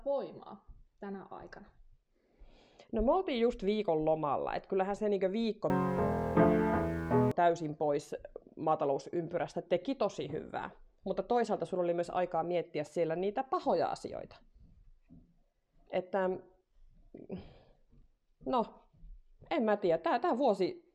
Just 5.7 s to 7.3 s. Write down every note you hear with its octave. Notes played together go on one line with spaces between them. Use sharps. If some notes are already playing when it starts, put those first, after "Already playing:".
Already playing: C#3 F#3 C5
E1
D2 D3 F3 A3
E2
B2 G#3